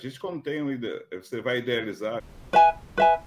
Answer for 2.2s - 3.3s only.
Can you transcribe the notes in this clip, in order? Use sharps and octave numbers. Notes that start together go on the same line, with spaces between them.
B4 E5 G#5
B4 E5 G#5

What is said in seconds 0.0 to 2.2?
gente, quando tem ideia, você vai idealizar